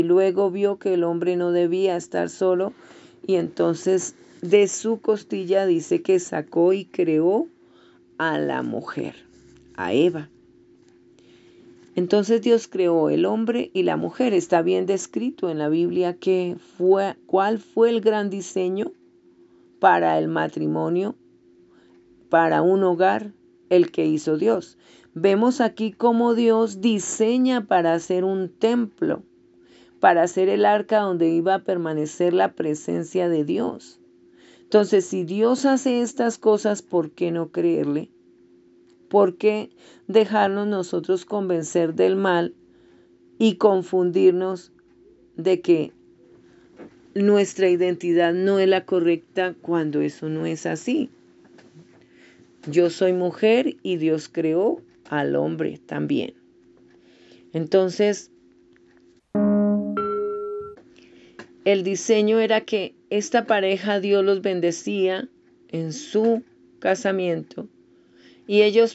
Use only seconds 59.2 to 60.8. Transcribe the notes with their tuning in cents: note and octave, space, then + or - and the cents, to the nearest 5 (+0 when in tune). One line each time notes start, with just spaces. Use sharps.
G#3 -15 C#4 +35
G#4 -10 E6 +45